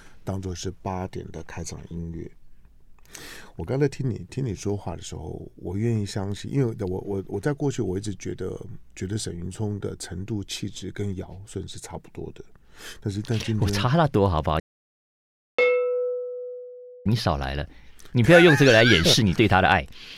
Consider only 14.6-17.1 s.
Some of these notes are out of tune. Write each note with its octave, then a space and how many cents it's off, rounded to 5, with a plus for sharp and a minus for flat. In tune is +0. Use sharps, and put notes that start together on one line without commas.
B4 +5